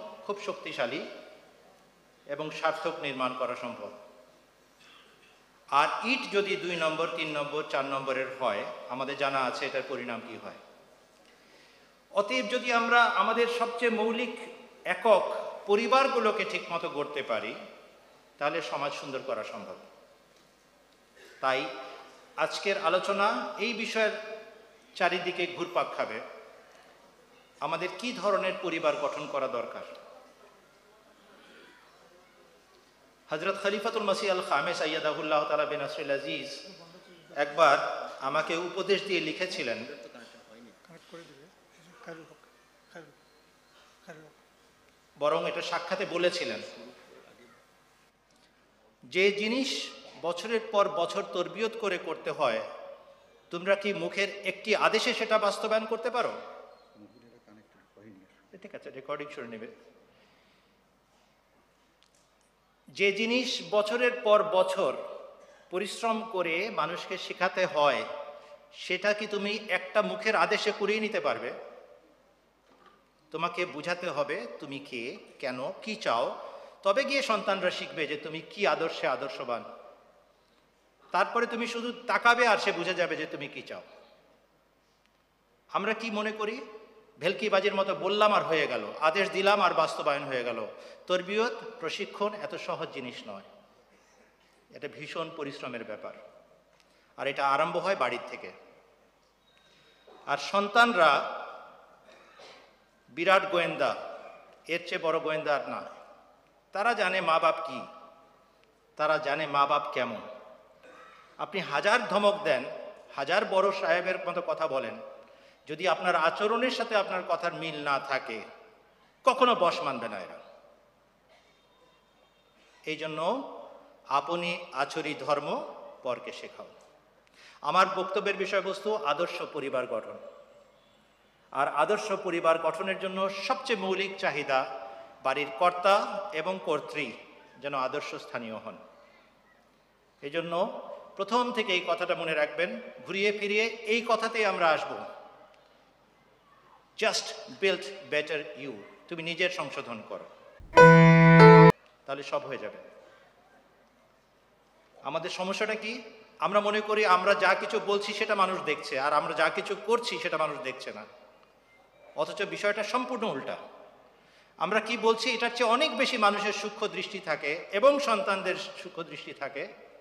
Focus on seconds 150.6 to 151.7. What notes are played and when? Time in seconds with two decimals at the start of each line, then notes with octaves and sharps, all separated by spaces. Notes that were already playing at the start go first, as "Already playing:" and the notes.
150.77 E3 B4
151.39 A4